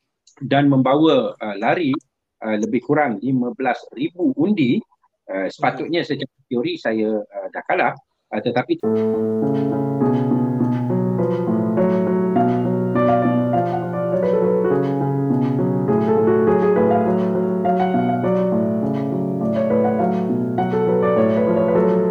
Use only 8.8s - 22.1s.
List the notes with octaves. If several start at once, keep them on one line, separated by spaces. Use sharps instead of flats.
A2 A4
A2
C#3
C#3
B2 G#4
B2
B2
F#3
F3 B4
A2
F#3 C#5
F#3
B2 F5
F#3
B2 D5
F5
B2 D5
F3 F5
F#5
F3
D5
F#3 C#5
B4
A4
F#3 B4
F#4
C#3 G#4
C#3
B2
F#3
A2 G#4
A4
A2
F#4
F#3 G#4
G#4
A2 B4
F5
F#3
F#3
F#3 F5
F#5
B2 F5
F5
F#3 D5
A2
C#3
F#3
A2 D5
C#5
A2 B4
F#5
F#3 F5
B2
F#3 F#5
A4
F#3 B4
D5
A2 C#5
B4
F3
C#5
B4
F#3 A4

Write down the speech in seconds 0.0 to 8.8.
dan membawa uh, lari uh, lebih kurang 15,000 undi, uh, sepatutnya secara teori saya uh, dah kalah. Uh, tetapi